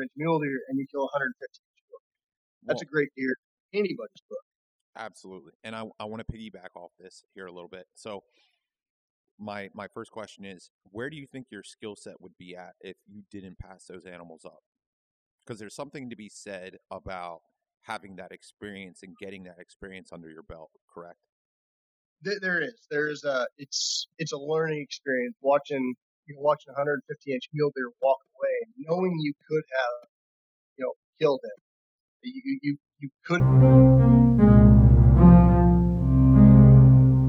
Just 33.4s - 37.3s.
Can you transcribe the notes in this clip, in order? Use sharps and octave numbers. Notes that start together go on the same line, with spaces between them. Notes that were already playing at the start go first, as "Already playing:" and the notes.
Already playing: C2 C3
C4
A#3
C2 A#2 G#3
F3
C2 C3
G#3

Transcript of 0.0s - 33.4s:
inch mule deer and you kill a 150 inch mule. That's well, a great deer anybody's book. Absolutely. And I, I want to piggyback off this here a little bit. So my my first question is where do you think your skill set would be at if you didn't pass those animals up? Because there's something to be said about having that experience and getting that experience under your belt, correct? There is. There's a it's it's a learning experience watching you know, watching a 150 inch mule deer walk away, knowing you could have you know killed him. You you you could